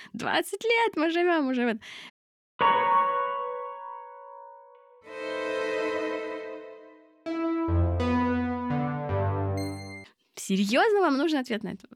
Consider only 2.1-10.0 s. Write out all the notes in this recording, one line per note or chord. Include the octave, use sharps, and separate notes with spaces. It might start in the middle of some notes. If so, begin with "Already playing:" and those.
B4 C#5 A#5 C#6
D#4 A4 B4 C5 D#5 E5
E4
F2
B3
D3
G2
C7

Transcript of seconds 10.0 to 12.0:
Серьезно вам нужен ответ на это?